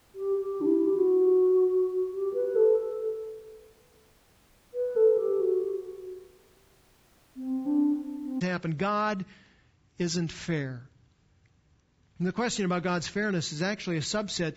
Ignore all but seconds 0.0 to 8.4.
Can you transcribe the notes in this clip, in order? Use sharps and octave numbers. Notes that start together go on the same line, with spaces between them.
G4
G4
D4
E4
G4
F#4
G4
B4
A4
B4
A4
G4
F#4
C4
D4
C4